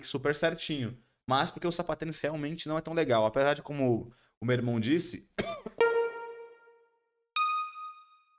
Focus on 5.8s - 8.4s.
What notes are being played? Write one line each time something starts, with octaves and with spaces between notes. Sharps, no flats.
A#4
D#6